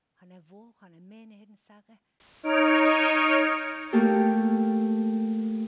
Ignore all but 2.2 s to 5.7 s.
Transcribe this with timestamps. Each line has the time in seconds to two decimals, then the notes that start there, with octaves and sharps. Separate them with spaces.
2.43 D#4 C#5 F6 D7
3.93 A3 A#3 G4 A4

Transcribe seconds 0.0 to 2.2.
han er vår, han er menighetens herre.